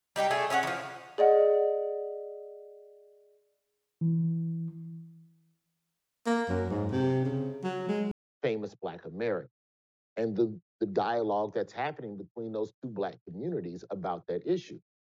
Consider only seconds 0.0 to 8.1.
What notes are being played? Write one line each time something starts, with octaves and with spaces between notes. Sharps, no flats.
G3 D#4 G4 G5
A3 G#4 D5
C#4 C#5 D#5 F#5
E3 F3
G#4 D5 D#5 F#5
E3
A#3
F#2
G#2
C3
C#3
F#3
G#3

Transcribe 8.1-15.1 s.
famous black Americans and the, the dialogue that's happening between those two black communities about that issue.